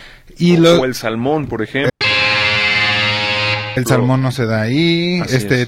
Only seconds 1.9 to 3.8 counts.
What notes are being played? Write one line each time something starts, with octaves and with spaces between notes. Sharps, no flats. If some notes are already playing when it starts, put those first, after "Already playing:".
G#4 C5